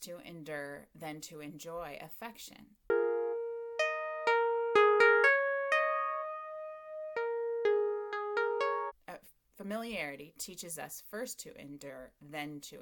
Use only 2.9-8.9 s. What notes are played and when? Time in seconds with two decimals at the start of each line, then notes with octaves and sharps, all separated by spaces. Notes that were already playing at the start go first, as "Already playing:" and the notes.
Already playing: F4 G#4 A#4
3.79 D#5
4.27 A#4
4.75 G#4
5.00 A#4
5.24 C#5
5.72 D#5
7.16 A#4
7.65 G#4
8.13 G#4
8.37 A#4
8.61 C#5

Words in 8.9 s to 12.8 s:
Uh, familiarity teaches us first to endure, then to